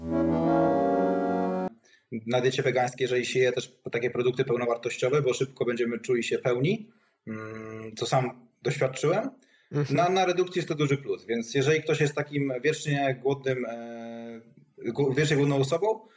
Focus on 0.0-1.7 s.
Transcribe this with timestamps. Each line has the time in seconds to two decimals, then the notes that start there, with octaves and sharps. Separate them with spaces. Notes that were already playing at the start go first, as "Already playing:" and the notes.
Already playing: E2
0.10 C#4 E4
0.27 E3 B3 D4
0.42 A#3 C#4
0.60 G2
0.92 F#3
1.24 F#3